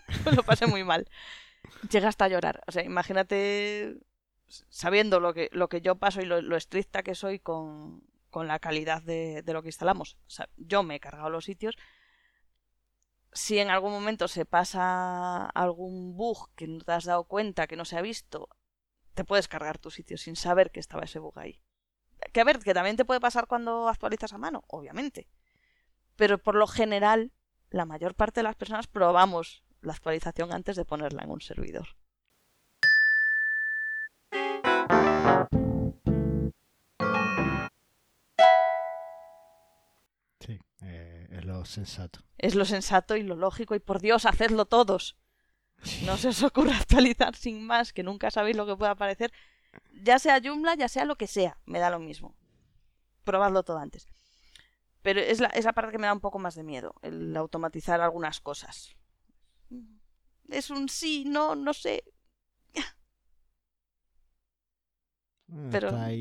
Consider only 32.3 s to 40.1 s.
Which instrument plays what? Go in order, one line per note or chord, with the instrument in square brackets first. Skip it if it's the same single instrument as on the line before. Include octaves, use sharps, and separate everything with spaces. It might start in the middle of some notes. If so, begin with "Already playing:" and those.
[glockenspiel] A6
[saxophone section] C#4 G4 G#4
[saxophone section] A3 F#4 B4 [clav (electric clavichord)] C4 E4
[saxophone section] D#2 [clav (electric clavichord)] F3 A3
[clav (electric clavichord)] D5 E5
A#2 C#3 F#3
[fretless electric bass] D#1 A1 A3 C4
C#2 E3 F3 A3
[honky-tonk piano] F#1 D6 [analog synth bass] A2 [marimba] B4 C5 [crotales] C#6 F6
[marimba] G3 G#5 A5 [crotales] A#6 D#7 E7
[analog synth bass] C#2 [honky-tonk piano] A2 E3 G3 [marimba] C4
[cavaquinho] E5 F#5 G#5 B5